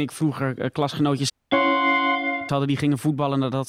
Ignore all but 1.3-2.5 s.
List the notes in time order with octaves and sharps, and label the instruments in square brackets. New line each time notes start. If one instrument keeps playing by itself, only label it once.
[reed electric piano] C#4 E4 C#5 [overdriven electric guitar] F5 [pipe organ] F#5 C6